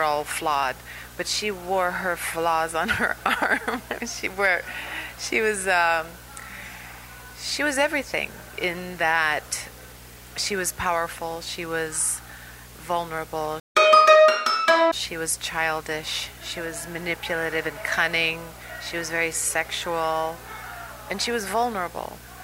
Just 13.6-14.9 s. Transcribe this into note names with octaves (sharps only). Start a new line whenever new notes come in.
D#5
D#6
D#5
F6
E6
E4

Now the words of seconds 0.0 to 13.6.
all flawed. But she wore her flaws on her arm. she wore, she was, um, she was everything in that she was powerful. She was vulnerable.